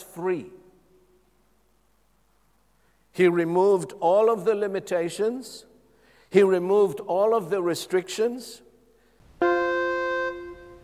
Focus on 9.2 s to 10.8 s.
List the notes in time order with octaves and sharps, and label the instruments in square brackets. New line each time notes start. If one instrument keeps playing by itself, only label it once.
[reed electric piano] F4 [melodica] C5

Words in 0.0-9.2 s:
free. He removed all of the limitations, He removed all of the restrictions,